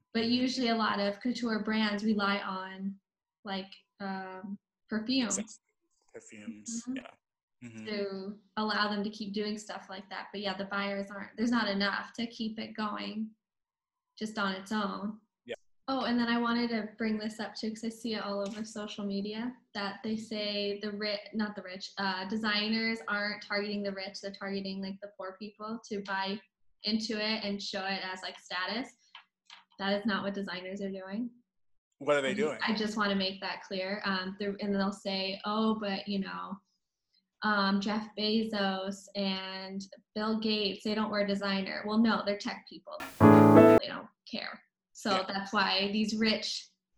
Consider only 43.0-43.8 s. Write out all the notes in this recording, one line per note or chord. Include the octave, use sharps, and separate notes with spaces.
A2 E3 A3 D4 G#4
B3 E4 A4 E5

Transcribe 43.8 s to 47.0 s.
They don't care. So yeah. that's why these rich,